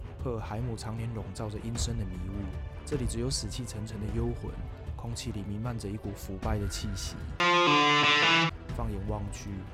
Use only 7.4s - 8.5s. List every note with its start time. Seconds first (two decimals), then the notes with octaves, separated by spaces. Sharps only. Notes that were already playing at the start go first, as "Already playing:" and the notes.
Already playing: F3
7.67 D3
8.04 D3
8.22 E3